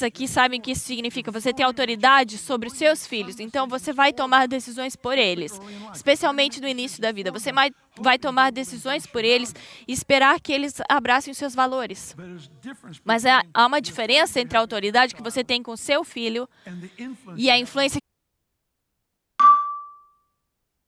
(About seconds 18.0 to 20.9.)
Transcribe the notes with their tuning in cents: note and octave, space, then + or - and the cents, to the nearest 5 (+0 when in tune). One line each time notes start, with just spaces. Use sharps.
D6 -15